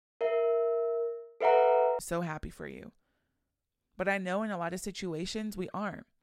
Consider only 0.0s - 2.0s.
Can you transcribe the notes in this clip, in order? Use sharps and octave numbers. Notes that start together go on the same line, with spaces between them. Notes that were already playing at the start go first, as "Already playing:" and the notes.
A#4 E5
A4 B4 E5 F#5 A#5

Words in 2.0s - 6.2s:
so happy for you. But I know in a lot of situations, we aren't.